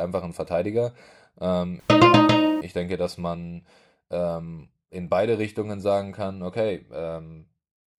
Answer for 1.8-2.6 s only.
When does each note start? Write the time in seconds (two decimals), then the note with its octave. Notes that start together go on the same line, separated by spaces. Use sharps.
1.90 D#4
2.02 F4
2.14 D#4
2.29 D#4